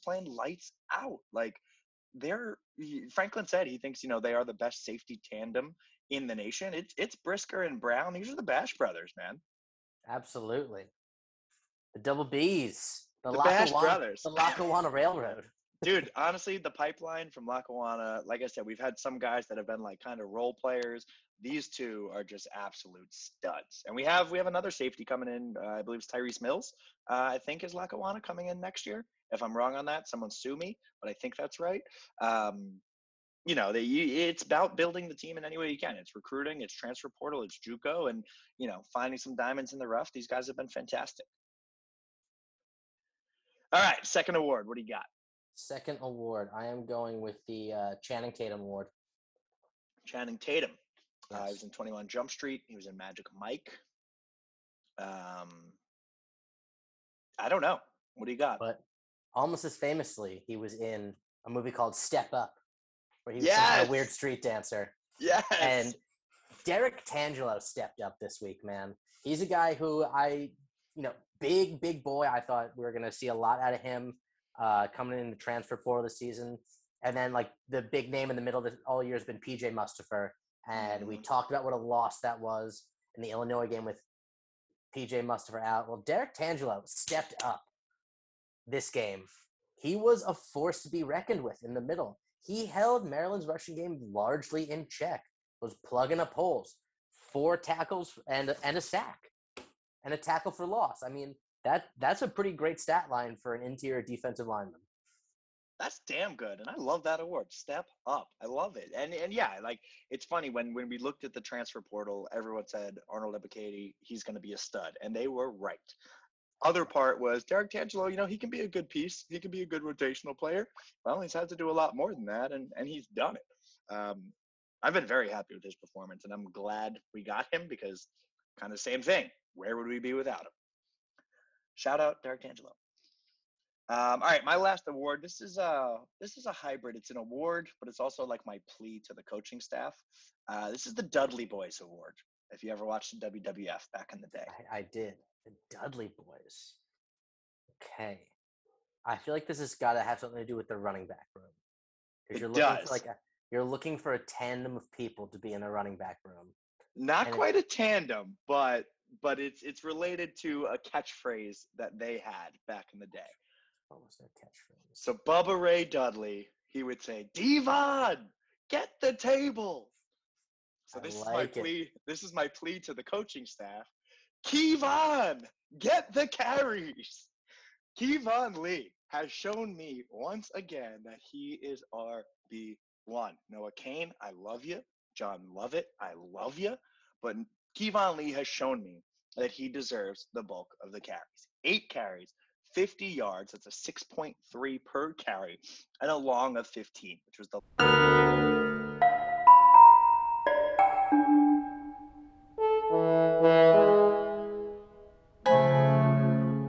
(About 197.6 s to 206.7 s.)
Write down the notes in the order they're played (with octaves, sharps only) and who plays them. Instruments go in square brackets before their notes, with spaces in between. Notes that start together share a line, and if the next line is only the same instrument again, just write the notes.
[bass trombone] D2 [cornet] B3 [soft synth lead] A#4 [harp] F6
[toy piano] F5
B5
A#5
D5
G5
D4
[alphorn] A4
E3
E3
G#3
[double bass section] C#3 F3 [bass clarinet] A3 [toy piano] C5 [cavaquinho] G#5 B5